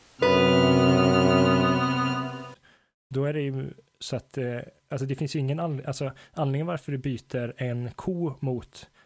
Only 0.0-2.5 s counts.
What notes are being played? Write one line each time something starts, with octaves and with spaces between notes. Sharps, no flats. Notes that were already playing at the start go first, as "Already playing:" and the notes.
F#2 C3 B3 B4 F6